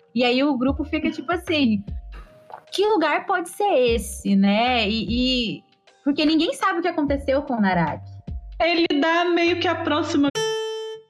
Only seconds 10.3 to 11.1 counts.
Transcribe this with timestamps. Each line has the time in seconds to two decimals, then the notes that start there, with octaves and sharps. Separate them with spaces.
10.35 A4